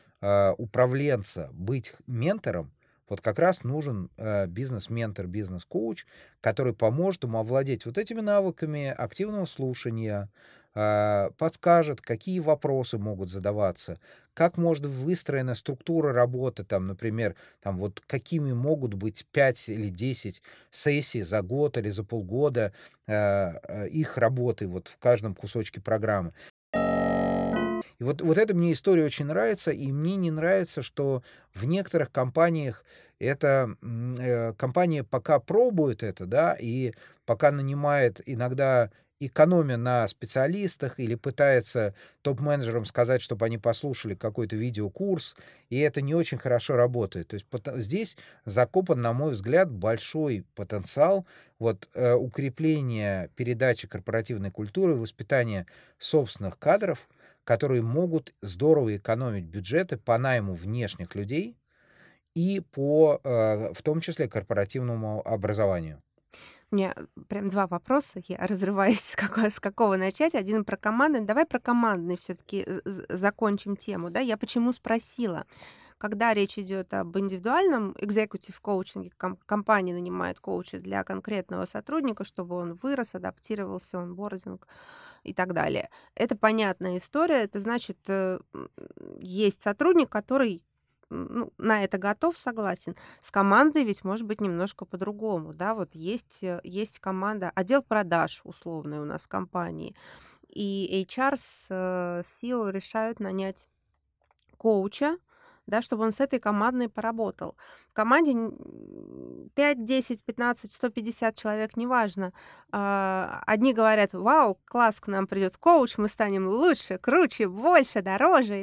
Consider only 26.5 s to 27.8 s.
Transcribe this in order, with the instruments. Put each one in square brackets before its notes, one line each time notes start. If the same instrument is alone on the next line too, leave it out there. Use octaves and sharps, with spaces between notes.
[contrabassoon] F#1 [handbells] D#5 E6
[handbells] A3 F4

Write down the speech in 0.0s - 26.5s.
а, управленца быть ментором, вот как раз нужен э, бизнес-ментор, бизнес-коуч, который поможет ему овладеть вот этими навыками активного слушания, подскажет, какие вопросы могут задаваться, как может выстроена структура работы, там, например, там, вот какими могут быть 5 или 10 сессий за год или за полгода э, их работы вот в каждом кусочке программы.